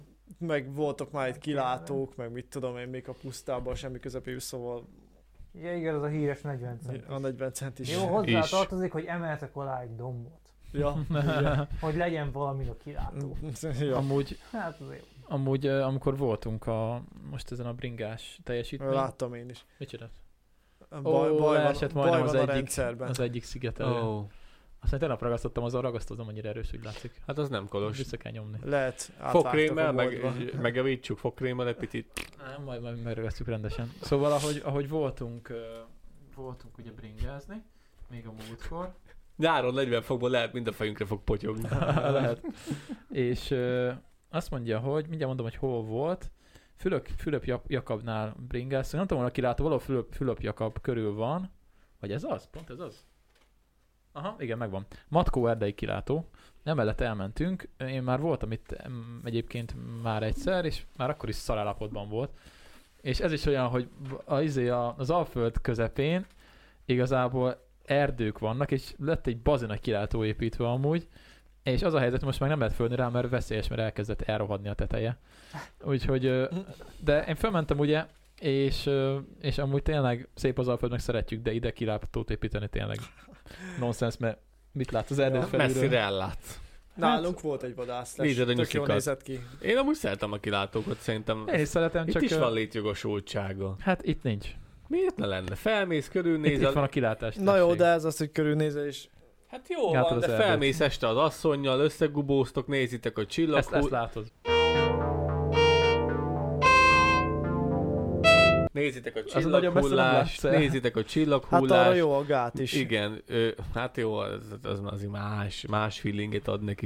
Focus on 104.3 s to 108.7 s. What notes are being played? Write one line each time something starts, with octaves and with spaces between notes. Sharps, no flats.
E2 A#4
D3
E2
E2
E2 A#4
D3
D3
E2
A1 C5
D3
A1
F3
G2
G2
A1 E5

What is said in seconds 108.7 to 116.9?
nézitek a nem csillaghullást, nézitek a Hát csillaghullást. arra jó a gát is. Igen, ö, hát jó, az, az azért más, más feelinget ad neki.